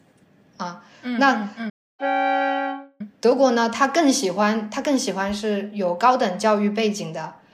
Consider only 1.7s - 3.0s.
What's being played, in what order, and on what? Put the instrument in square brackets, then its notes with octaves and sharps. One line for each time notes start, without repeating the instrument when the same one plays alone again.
[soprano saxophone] C#4 [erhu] G5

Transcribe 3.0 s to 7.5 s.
德国呢，他更喜欢他更喜欢是有高等教育背景的，